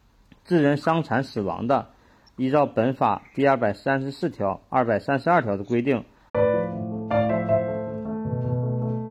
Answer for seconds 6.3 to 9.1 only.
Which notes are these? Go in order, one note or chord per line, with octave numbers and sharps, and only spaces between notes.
A2 B4 D5
F3
A2
A3
A2 D5 F5
F3 C5 E5
A2 C5 E5
A3
A3
A3
B2
B2
A3
A3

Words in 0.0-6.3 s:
致人伤残死亡的，依照本法第二百三十四条、二百三十二条的规定，